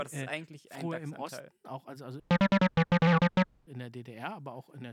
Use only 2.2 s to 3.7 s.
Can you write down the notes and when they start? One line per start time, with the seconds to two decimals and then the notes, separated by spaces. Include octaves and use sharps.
2.31 F3
2.41 G3
2.52 G3
2.61 F#3
2.77 E3
2.92 F3
3.02 E3
3.07 F3
3.12 E3
3.22 F3
3.37 F#3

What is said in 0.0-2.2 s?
das äh, ist eigentlich ein Früher im. Osten, auch also, also